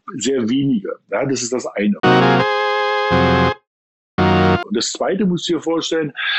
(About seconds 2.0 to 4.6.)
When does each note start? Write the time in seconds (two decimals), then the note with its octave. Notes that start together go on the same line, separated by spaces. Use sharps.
2.03 C3 F#3 A#3 D#4 F#4
2.21 F4 G#4
2.39 G#4 C5
3.11 F2 C3 F#3
4.18 F#2 D#3 F#3 A#3 F4